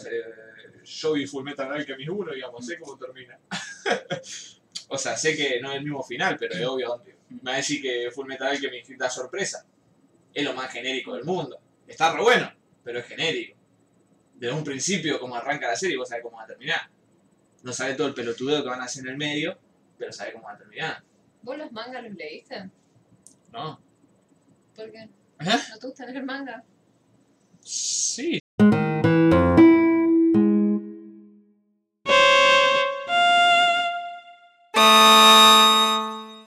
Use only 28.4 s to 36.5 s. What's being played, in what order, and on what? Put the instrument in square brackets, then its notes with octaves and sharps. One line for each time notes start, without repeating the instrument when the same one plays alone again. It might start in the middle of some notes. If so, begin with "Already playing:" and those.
[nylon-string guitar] G#3
D#3
E3
F2
E4
G#3
[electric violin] C5 C#5
F5
[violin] A3 D#6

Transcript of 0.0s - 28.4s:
Eh, yo vi Full Metal Alchemist 1, digamos, sé cómo termina. o sea, sé que no es el mismo final, pero es obvio. Me va a decir que Full Metal Alchemist da sorpresa. Es lo más genérico del mundo. Está re bueno, pero es genérico. Desde un principio, como arranca la serie, vos sabés cómo va a terminar. No sabés todo el pelotudeo que van a hacer en el medio, pero sabés cómo va a terminar. ¿Vos los mangas los leíste? ¿No? ¿Por qué? ¿Eh? ¿No te gusta leer manga? Sí,